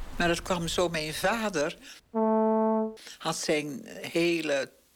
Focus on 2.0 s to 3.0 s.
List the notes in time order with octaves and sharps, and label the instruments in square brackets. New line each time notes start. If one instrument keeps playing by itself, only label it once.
[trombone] A3